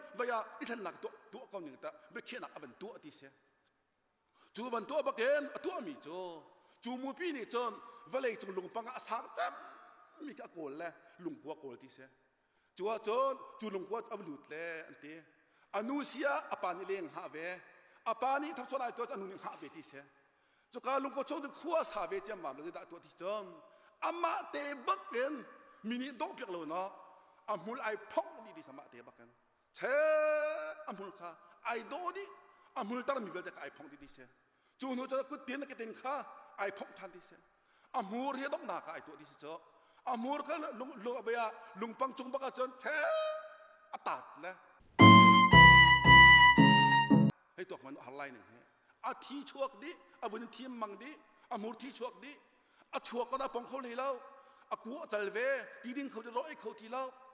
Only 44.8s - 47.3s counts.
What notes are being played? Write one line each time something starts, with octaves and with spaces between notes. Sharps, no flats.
A2 F#3 A#3 C#4 E4 C6
C2 C3 E3 B5
C2 C3 E3 B5
C#3 E3 G#3 C#4 A#5
C#3 E3 G#3 C#4